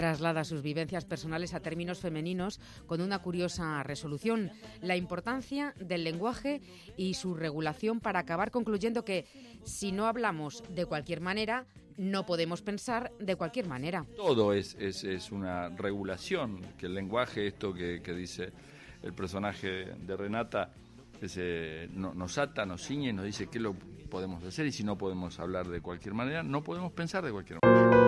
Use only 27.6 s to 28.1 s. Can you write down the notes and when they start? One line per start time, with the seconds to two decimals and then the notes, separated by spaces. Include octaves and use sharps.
27.63 A#2 F#3 A#3 C5
27.92 B4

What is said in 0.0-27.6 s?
Traslada sus vivencias personales a términos femeninos con una curiosa resolución, la importancia del lenguaje y su regulación para acabar concluyendo que si no hablamos de cualquier manera, no podemos pensar de cualquier manera. Todo es, es, una regulación, que el lenguaje, esto que, que dice el personaje de Renata, que nos ata, nos ciñe y nos dice qué lo podemos hacer y si no podemos hablar de cualquier manera, no podemos pensar de cualquier